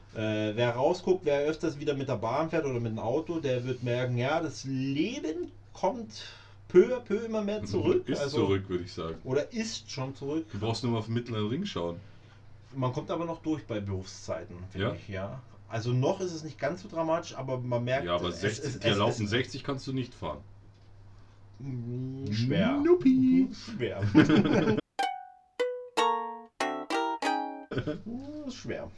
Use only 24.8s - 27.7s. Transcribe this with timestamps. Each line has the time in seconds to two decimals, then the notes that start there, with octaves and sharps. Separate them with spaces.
24.99 F#5 G5
25.59 B4
25.97 A#3 A4 A#5 C#6
26.60 D3 C4 F#4 E5
26.90 E4 G4 A#4
27.22 C#4 D#4 G#4 G5